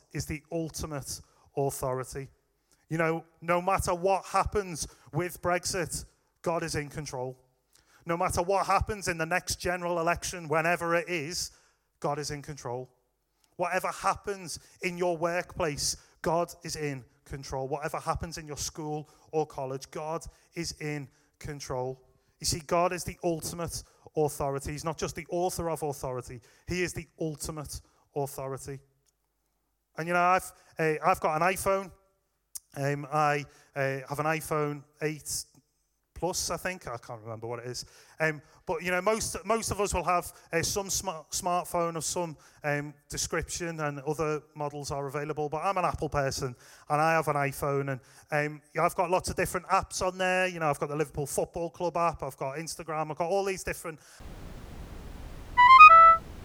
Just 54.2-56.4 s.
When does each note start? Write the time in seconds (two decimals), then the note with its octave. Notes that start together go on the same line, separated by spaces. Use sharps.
55.58 B5
55.69 C6
55.79 D#6
55.90 E5